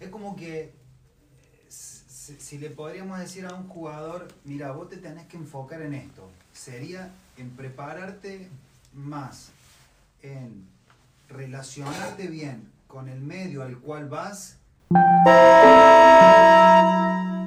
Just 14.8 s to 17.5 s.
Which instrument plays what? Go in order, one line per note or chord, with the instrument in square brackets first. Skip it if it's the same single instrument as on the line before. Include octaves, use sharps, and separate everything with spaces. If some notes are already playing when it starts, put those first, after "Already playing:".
[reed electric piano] F3 G5
[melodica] E4 A#5 [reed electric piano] C5
[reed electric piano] C4 A4 D5
F#3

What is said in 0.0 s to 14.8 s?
Es como que si, le podríamos decir a un jugador, mira, vos te tenés que enfocar en esto, sería en prepararte más, en relacionarte bien con el medio al cual vas